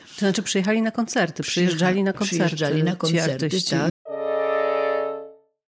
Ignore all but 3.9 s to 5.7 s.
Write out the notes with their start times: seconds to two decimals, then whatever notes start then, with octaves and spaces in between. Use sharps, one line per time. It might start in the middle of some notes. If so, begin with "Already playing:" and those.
4.07 C#3 A4 D5 D#5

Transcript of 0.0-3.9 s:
To znaczy przyjechali na koncerty, przyjeżdżali na koncerty. Przyjeżdżali na koncerty, tak.